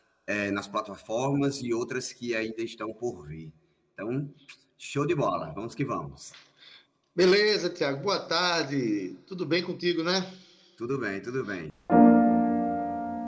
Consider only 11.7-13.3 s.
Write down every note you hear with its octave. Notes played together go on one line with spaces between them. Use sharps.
F3 A#3 D4 F4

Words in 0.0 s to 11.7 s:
é, nas plataformas e outras que ainda estão por vir. Então, show de bola, vamos que vamos. Beleza, Tiago, boa tarde, tudo bem contigo, né? Tudo bem, tudo bem.